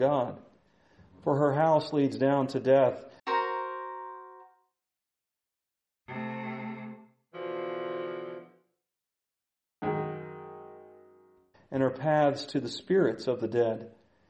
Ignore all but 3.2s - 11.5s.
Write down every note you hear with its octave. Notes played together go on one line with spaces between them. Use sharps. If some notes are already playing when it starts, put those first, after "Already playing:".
F#4 A#4 C5 A#5
C3 A3
B2 D3 E3 F3
F#2 D#3 G#3